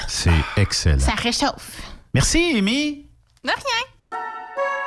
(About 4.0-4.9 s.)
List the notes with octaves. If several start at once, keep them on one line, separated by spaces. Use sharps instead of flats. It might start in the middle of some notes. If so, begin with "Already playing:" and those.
A4 F#5 A#5
C#5 B5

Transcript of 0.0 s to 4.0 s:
C'est excellent. Ça réchauffe. Merci, Amy. De rien.